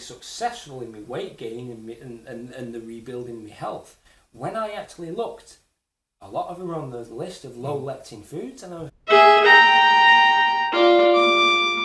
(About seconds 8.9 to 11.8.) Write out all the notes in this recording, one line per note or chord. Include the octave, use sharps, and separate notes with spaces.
G#4 E5
G5 A#5
F4 D5
D6